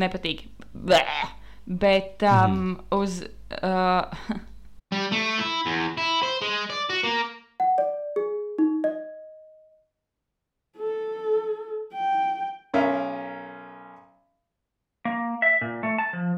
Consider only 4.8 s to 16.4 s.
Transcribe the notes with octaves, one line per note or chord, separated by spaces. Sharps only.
G3
A3
E4
E2
E4
C5
G#3
D5
F#4
A#3
F#5
D5
G#4
D#4
D#5
A4
G5
B1 C#4 A#4 E5 F5
A#3
E5
A#2
A3
A5
F3